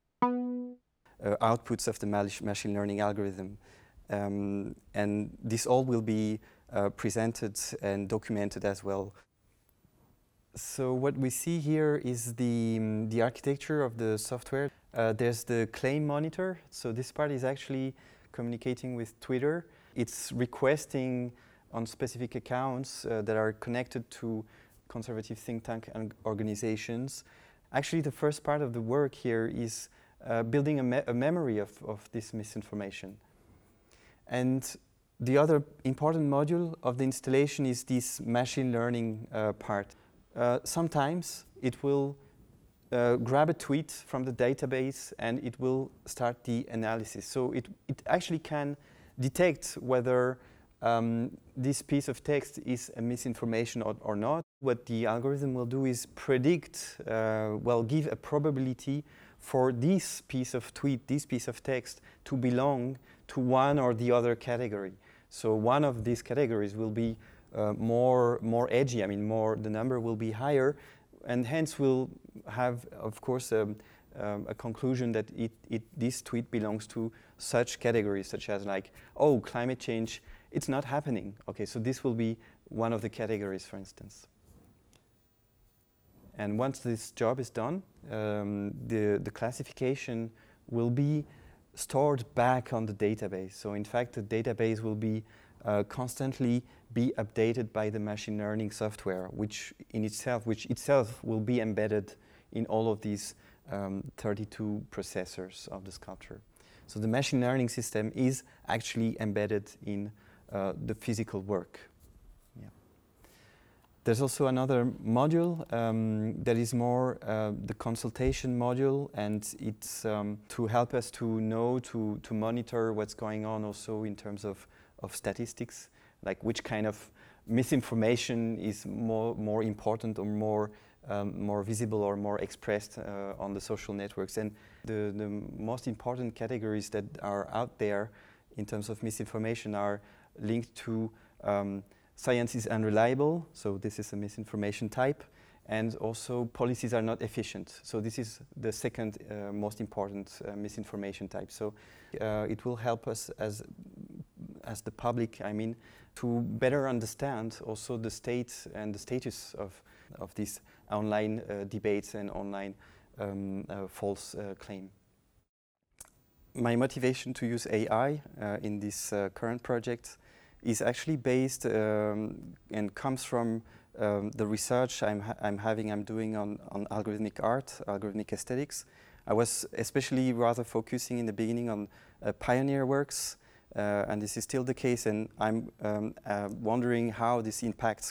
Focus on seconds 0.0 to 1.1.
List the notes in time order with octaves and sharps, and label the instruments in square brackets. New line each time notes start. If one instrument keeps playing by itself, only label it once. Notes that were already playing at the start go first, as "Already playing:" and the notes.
[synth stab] B3